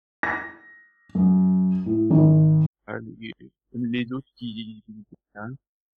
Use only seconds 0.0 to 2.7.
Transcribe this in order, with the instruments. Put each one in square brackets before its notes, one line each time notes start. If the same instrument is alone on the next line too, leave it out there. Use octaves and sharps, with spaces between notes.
[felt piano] A#6
F#2
A2
G#1